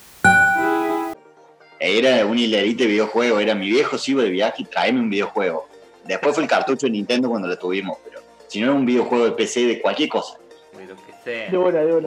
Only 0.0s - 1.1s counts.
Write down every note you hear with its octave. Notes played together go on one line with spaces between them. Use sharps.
G5 F#6
E4 G#4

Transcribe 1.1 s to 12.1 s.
Era un hilerite de videojuego, era mi viejo se iba de viaje y traeme un videojuego. Después fue el cartucho de Nintendo cuando lo tuvimos, pero si no era un videojuego de PC de cualquier cosa. De lo que sea. De una, de una.